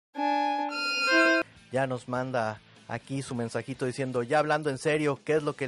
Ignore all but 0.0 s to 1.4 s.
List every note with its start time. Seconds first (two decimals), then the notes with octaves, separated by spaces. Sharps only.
0.17 D4 G#5
0.71 F6 D#7
1.07 E4 C5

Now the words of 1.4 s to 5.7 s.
ya nos manda aquí su mensajito diciendo ya hablando en serio, ¿qué es lo que